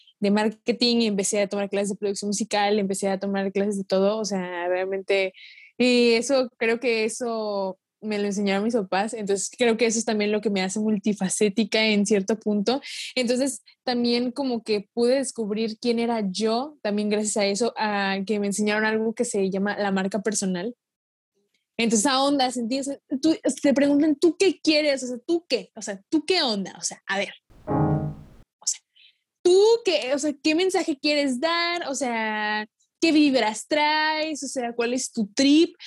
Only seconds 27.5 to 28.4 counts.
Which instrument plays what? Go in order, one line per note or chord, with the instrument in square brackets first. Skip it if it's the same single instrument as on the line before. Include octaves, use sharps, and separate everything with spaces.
[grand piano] F1 D#2 D3 G#3 D#4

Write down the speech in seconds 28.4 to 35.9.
o sea, ¿tú qué? O sea, ¿qué mensaje quieres dar? O sea, ¿qué vibras traes? O sea, ¿cuál es tu trip?